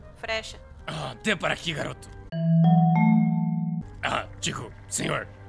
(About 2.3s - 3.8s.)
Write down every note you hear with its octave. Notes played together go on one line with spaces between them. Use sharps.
E3
F#3
A3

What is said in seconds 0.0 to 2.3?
frecha. Ah, dê para aqui, garoto.